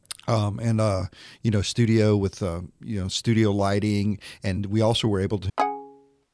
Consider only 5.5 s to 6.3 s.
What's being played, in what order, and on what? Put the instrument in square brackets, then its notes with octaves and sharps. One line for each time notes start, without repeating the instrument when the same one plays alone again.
[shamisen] C#3 G#4 F#5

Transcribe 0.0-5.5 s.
Um, and uh, you know studio with uh, you know studio lighting, and we also were able to